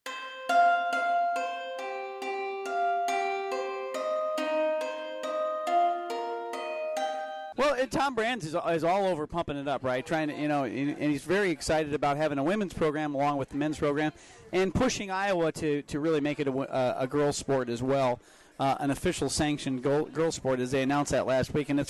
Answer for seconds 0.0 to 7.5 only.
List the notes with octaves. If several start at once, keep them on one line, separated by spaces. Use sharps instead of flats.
C5
F5
F5
C5
G4
G4
F5
G4
C5
D#5
D#4
C5
D#5
F4
A#4
D#5
G5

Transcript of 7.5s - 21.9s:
Well, uh, Tom Brands is, is all over pumping it up, right? Trying to, you know, and, and he's very excited about having a women's program along with the men's program, and pushing Iowa to to really make it a girls' sport as well. Uh, an official sanctioned girl, girl sport, as they announced that last week, and it's